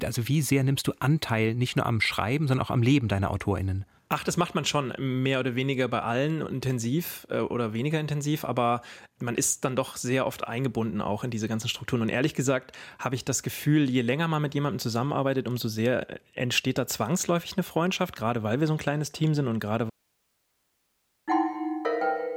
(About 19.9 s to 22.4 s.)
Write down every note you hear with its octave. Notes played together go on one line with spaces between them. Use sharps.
D#4 E4 F#5 G5 C6
A4 A#4 C5 C#5 E5 F5
B4 G5